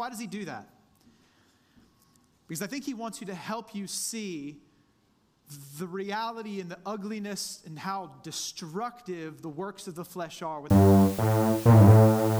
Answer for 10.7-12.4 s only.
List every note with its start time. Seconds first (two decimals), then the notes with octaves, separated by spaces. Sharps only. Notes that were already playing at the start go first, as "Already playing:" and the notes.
10.71 G2
11.18 A2
11.66 A#2
11.73 A2
11.80 G2
11.87 A2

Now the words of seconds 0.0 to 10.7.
Why does he do that? Because I think he wants you to help you see the reality and the ugliness and how destructive the works of the flesh are when